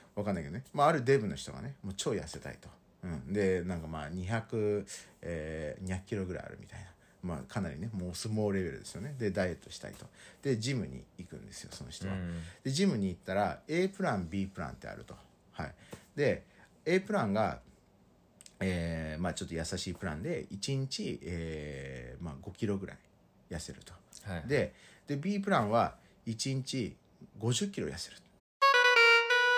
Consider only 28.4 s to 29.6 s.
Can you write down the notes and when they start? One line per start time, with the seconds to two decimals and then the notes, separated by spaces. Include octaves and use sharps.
28.62 C#5
28.74 B4
28.84 B4
28.96 A#4
29.30 B4